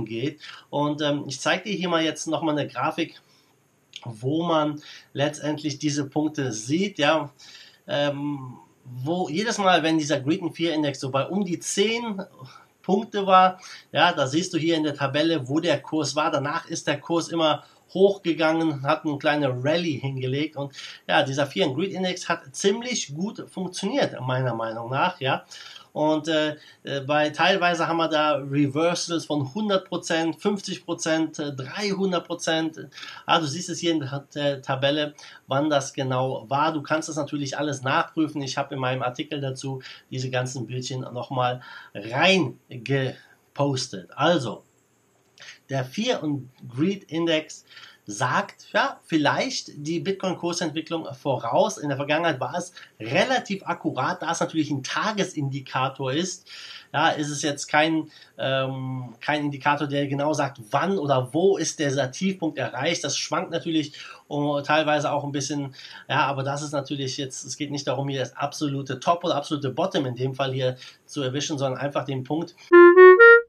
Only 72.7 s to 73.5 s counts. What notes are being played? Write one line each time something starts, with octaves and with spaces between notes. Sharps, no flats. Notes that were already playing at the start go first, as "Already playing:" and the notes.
F4
F#4
A#4